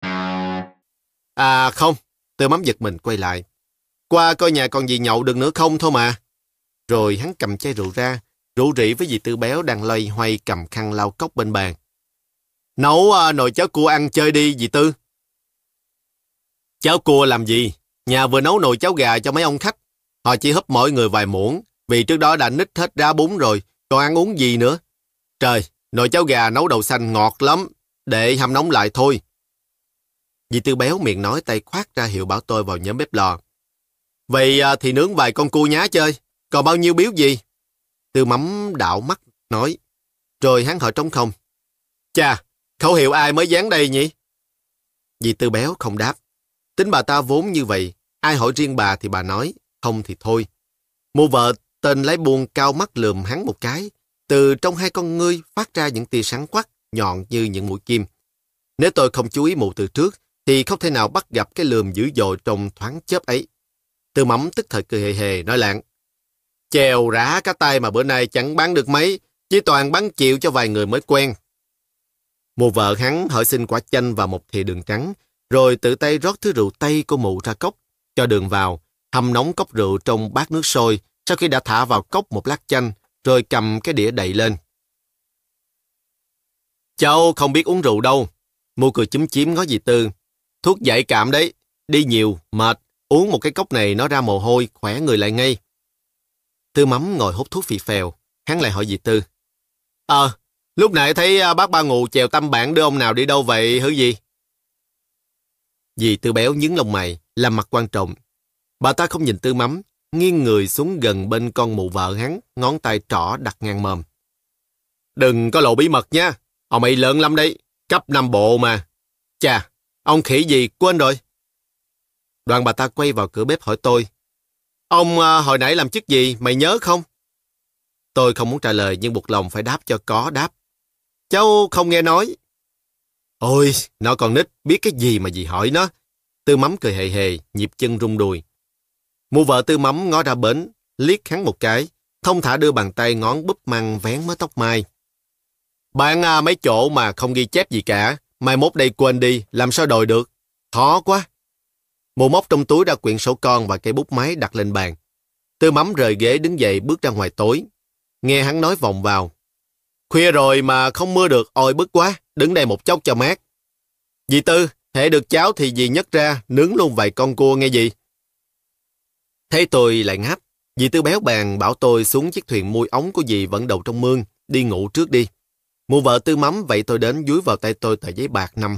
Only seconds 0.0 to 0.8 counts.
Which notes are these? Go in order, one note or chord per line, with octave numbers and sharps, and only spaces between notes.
F#2